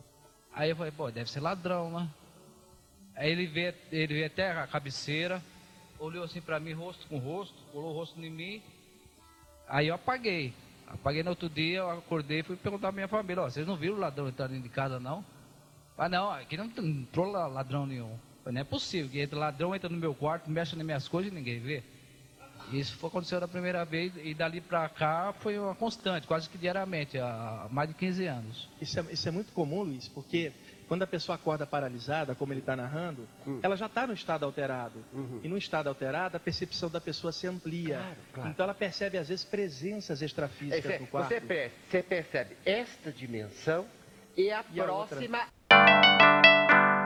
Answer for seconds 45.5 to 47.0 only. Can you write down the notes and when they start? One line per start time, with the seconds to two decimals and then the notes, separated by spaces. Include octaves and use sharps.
45.71 G2 D3 A3 D4 D5
45.87 E5
46.03 F#5
46.20 D3 G3 D4 E5
46.44 E5
46.69 D3 G3 B3 D4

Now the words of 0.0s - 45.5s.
Aí eu falei, pô, deve ser ladrão, né? Aí ele veio, ele veio até a cabeceira, olhou assim para mim, rosto com rosto, colou o rosto em mim. Aí eu apaguei. Apaguei no outro dia, eu acordei e fui perguntar à minha família, ó, vocês não viram o ladrão entrar dentro de casa não? Ah não, aqui não entrou ladrão nenhum. Não é possível, que ladrão entra no meu quarto, mexe nas minhas coisas e ninguém vê. Isso foi aconteceu da primeira vez e dali para cá foi uma constante, quase que diariamente, há mais de 15 anos. Isso é, isso é muito comum, Luiz, porque quando a pessoa acorda paralisada, como ele está narrando, uhum. ela já está no estado alterado. Uhum. E no estado alterado, a percepção da pessoa se amplia. Claro, claro. Então ela percebe, às vezes, presenças extrafísicas é, no quarto. Você percebe, você percebe esta dimensão e a e próxima